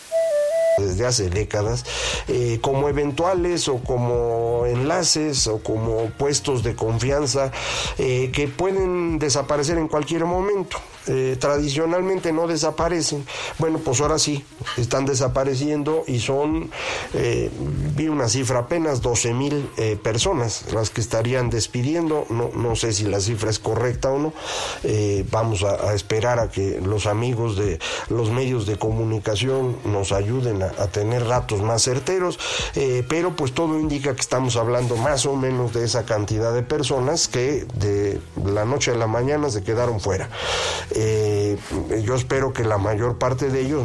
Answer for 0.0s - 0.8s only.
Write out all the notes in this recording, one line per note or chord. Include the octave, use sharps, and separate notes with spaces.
E5
D5
E5